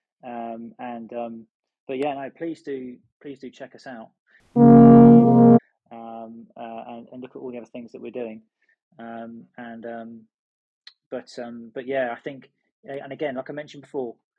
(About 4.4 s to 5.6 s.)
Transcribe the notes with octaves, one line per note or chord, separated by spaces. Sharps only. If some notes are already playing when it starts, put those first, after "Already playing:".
C#3 F3 G#3 A#3
C3 F3 G#3 A#3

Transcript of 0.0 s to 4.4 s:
Um, and um, but yeah, no, please do please do check us out